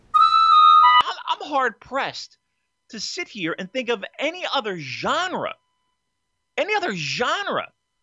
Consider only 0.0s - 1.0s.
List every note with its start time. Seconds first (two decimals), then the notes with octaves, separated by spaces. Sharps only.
0.14 D#6
0.19 E6
0.51 D#6
0.83 B5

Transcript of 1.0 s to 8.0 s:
I'm hard pressed to sit here and think of any other genre, any other genre